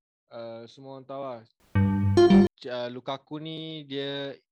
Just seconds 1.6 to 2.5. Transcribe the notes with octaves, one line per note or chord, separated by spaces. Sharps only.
G2
F4
G3